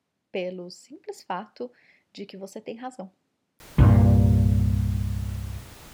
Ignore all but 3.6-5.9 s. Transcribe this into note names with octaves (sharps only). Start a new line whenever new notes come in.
C2 G2 A#2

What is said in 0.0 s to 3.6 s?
Pelo simples fato de que você tem razão.